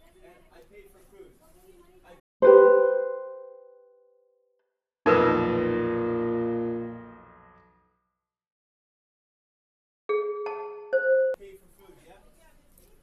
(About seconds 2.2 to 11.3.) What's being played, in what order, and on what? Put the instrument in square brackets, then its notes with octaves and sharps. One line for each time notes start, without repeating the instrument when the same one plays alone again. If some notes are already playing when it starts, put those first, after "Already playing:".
[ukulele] G4 B4 C5
[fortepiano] B1 F2 [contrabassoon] A#2 [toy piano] D#4 A#4 B4
[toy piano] G#4
A5
C5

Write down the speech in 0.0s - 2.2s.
and I paid for food. I